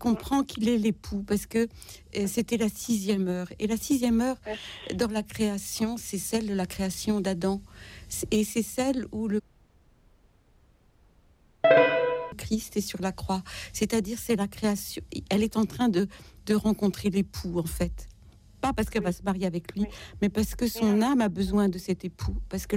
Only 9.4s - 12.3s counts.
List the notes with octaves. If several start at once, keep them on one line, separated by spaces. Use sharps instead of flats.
E5
C5
B4